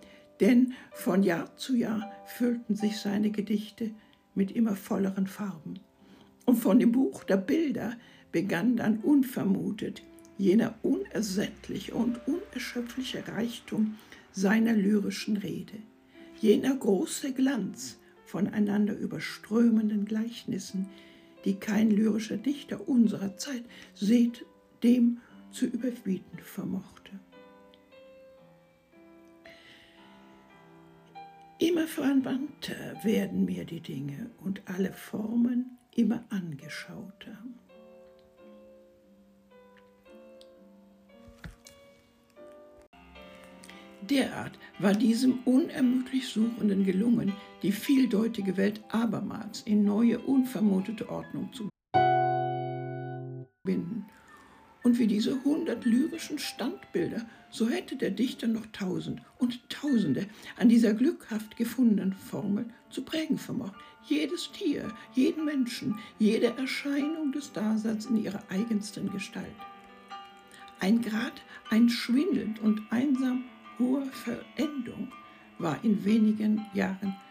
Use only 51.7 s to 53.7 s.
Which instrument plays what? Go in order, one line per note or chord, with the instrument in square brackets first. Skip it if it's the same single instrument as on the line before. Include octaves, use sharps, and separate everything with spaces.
[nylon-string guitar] C3 F4 E5 [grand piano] F#5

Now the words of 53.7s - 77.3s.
binden. Und wie diese hundert lyrischen Standbilder, so hätte der Dichter noch tausend und tausende an dieser glückhaft gefundenen Formel zu prägen vermocht. Jedes Tier, jeden Menschen, jede Erscheinung des Daseins in ihrer eigensten Gestalt. Ein Grad, ein schwindelnd und einsam hoher Verendung war in wenigen Jahren